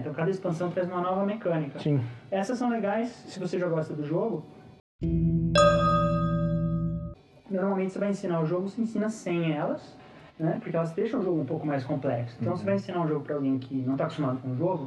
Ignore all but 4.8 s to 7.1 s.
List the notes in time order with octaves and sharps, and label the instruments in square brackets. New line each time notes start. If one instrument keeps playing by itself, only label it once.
[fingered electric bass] A#1 E2 E3
[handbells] D5 D#6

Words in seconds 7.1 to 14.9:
Normalmente você vai ensinar o jogo, você ensina sem elas, né? Porque elas deixam o jogo um pouco mais complexo. Então você vai ensinar um jogo para alguém que não está acostumado com o jogo,